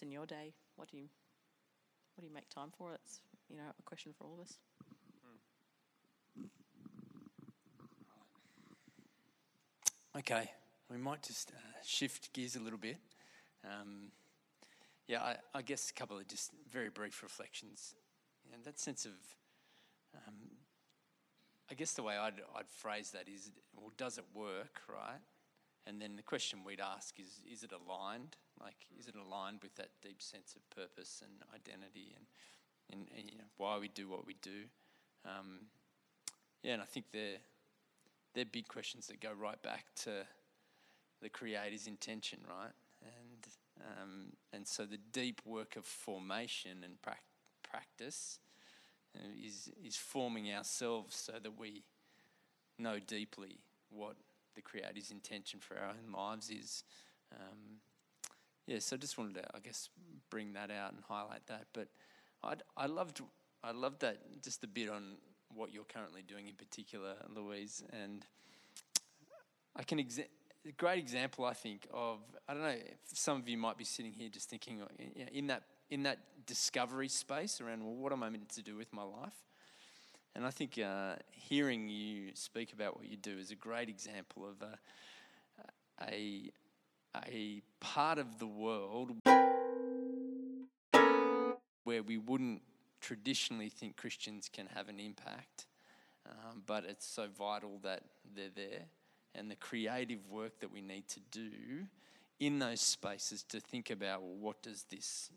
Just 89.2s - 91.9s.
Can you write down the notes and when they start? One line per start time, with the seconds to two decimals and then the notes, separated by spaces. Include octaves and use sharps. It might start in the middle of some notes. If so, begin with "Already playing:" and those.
89.26 C4 A#4 B4 G5 G#5
90.94 A#3 B3 C#4 A4 A#4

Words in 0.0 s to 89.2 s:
in your day? What do you what do you make time for? It's, you know, a question for all of us. Okay, we might just uh, shift gears a little bit. Um, yeah, I, I, guess a couple of just very brief reflections. And that sense of, um, I guess the way I'd, I'd phrase that is, well, does it work, right? And then the question we'd ask is, is it aligned? Like, is it aligned with that deep sense of purpose and identity and, and, and you know, why we do what we do? Um, yeah, and I think they're, they're big questions that go right back to the Creator's intention, right? And um, and so the deep work of formation and pra- practice uh, is is forming ourselves so that we know deeply what the Creator's intention for our own lives is. Um, yeah, so I just wanted to, I guess, bring that out and highlight that. But I I loved I loved that just a bit on what you're currently doing in particular, Louise. And I can exa- a great example, I think, of I don't know. Some of you might be sitting here just thinking in that in that discovery space around well, what am I meant to do with my life? And I think uh, hearing you speak about what you do is a great example of a, a, a part of the world